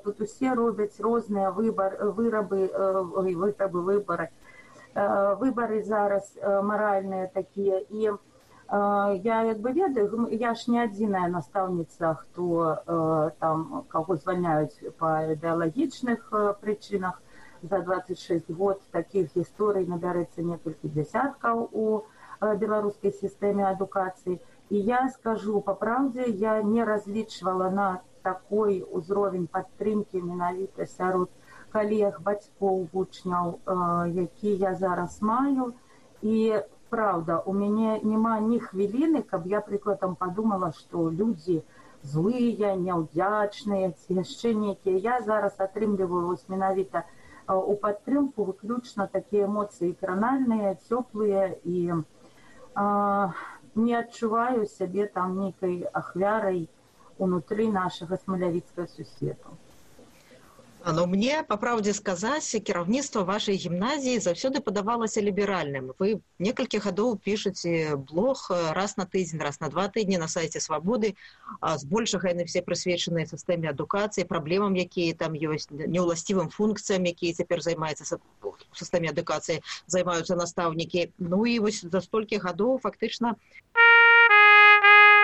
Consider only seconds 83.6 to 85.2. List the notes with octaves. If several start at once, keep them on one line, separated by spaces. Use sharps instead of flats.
A#4
G#4
G#4